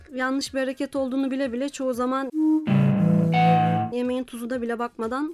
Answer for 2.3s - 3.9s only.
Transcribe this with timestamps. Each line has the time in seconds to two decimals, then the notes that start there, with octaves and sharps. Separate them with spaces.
2.34 D#4
2.67 A2 C#3 G3
2.98 E3
3.34 A2 F#5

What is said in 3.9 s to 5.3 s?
yemeğin tuzuna bile bakmadan